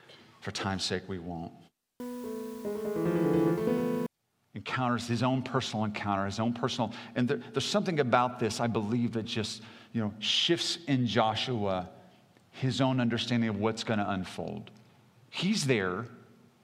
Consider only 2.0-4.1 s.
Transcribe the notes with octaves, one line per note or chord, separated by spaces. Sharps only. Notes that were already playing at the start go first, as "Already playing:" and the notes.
Already playing: B3
A3
G#3
A3
G#3
E3
F3
E3
D3
E3
F3
A3
B3
A3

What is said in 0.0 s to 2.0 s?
for time's sake, we won't.